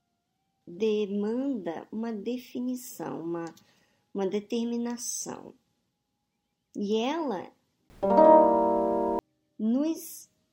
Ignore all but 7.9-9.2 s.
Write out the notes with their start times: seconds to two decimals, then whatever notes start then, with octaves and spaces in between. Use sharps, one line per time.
8.03 G3
8.10 A#3
8.17 D#4
8.24 E4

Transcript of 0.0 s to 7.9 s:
demanda uma definição, uma, uma determinação. E ela